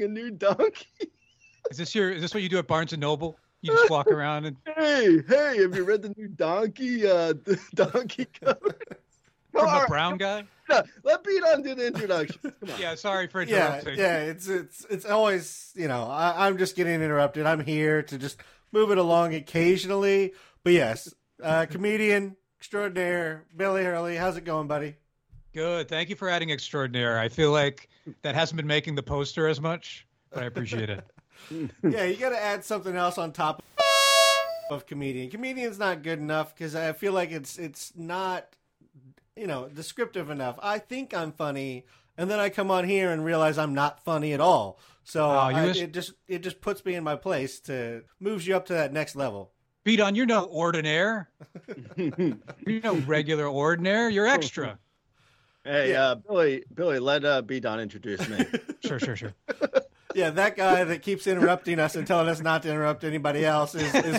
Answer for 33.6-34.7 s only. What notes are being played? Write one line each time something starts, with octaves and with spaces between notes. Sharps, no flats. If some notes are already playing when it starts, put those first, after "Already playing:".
C#5 E5